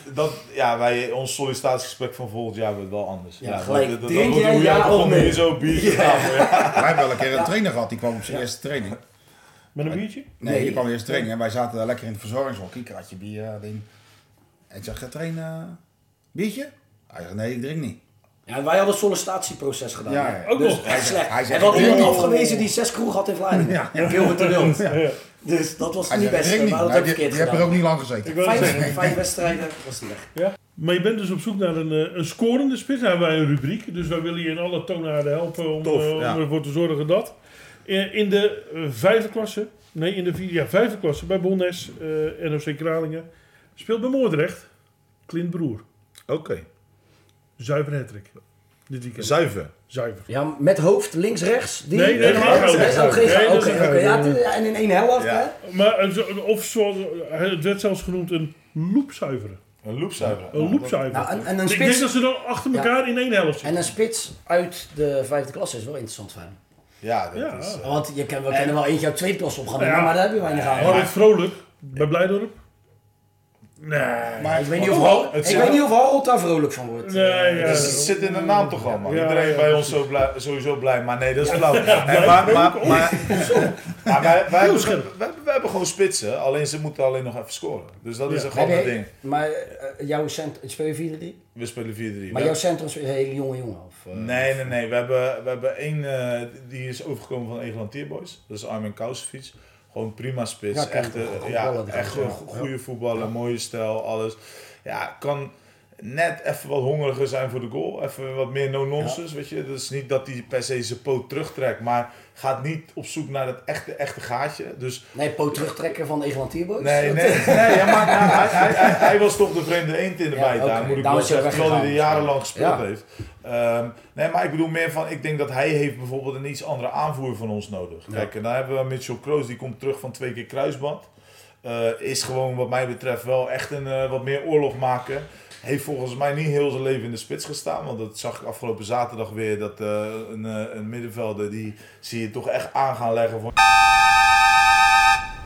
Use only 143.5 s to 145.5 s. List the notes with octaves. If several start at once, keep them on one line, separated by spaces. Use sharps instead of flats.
G5 A5 D#6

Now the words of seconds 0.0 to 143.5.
dat- ja, wij, ons sollicitatiegesprek van volgend jaar wordt wel anders. Ja, gelijk. Dat, dat, Drink dat, jij? Ja begon of nee? hier zo biertje Ja. tafel, ja. Wij hebben wel een keer een trainer gehad, die kwam op zijn eerste training. Met een biertje? Nee, die kwam eerst training en wij zaten daar lekker in het verzorgingshokje, kratje bier, eh, ding. En ik zeg, ga trainen, biertje? Hij zegt, nee, ik drink niet. Ja, wij hadden een sollicitatieproces gedaan. Ja, ja. Ook Dus nog. echt slecht. hij en we hadden iemand afgewezen die zes kroeg had in Vlaardingen. Ja, ja. Heel te wild. Ja. Dus dat was Hij niet best. niet. ook die, verkeerd die heeft er ook niet lang gezeten. Vijf, vijf wedstrijden was die weg. Ja. Maar je bent dus op zoek naar een, eh, een scorende spits. Daar hebben wij een rubriek. Dus wij willen je in alle toonaarden helpen om, Tof, eh, om ja. ervoor te zorgen dat. In, de eh, vijfde klasse, nee in de vier, ja, vijfde klasse bij Bonnes, eh NOC Kralingen, speelt bij Moordrecht. Clint Broer. Oké, Zuiver hattrick. Dit weekend. zuiver. Zuiver. Ja, met hoofd links, rechts. Die, Nee, nee. Nee, en in één helft, Ja. hè? Maar zo- of zoals, het werd zelfs genoemd een loopzuiveren. Een loopzuiver. Een loopzuiver. Nou, en, en een Ik denk spits, dat ze dan achter Ja. elkaar in één helft en een spits uit de vijfde klasse is wel interessant voor hem. Ja, dat Ja. is... eh, Want je kan, we kennen wel eentje uit tweede klasse opgaan, Ja. maar daar heb je weinig aan. Harold Vrolijk bij Blijdorp. Nee. Maar Ik weet niet of Oh, Harold, het ik weet niet of Harold daar vrolijk van wordt. Nee, ja. Dus het zit in de naam toch al, man. Ja, Iedereen ja, bij ons zo blij, sowieso blij, maar nee, dat is flauw. Nee, maar maar, maar, maar wij, wij, hebben, scherp. wij, wij hebben gewoon spitsen, alleen ze moeten alleen nog even scoren. Dus dat is een je- ding. Maar eh, jouw centrum, speel je 4-3? We spelen 4-3. Maar jouw centrum is een hele jonge jongen? Of, eh? Nee, nee, nee. We hebben, we hebben één eh, die is overgekomen van Egeland Tierboys. Dat is Armin Kousefiets. Gewoon prima spits. Ja, echt Goed ja, echt goede voetballer, mooie stijl, alles. Ja, kan net even wat hongeriger zijn voor de goal. Even wat meer no-nonsense, weet je. Dat is niet dat hij per se zijn poot terugtrekt, maar gaat niet op zoek naar het echte, echte gaatje. Dus Nee, poot terugtrekken van Egeland Tierboys? Nee, nee, nee ja, maar nou, hij, hij, hij, hij was toch de vreemde eend in de Ja, bijt, daar moet ik wel zeggen, terwijl hij er jarenlang gespeeld Ja. heeft. Ehm, nee, maar ik bedoel meer van, ik denk dat hij heeft bijvoorbeeld een iets andere aanvoer van ons nodig. Kijk, en dan hebben we Mitchell Kroos, die komt terug van twee keer kruisband. Eh, is gewoon wat mij betreft wel echt een eh, wat meer oorlog maken. Heeft volgens mij niet heel zijn leven in de spits gestaan. Want dat zag ik afgelopen zaterdag weer. Dat eh, een, eh, een middenvelder die zie je toch echt aan gaan leggen voor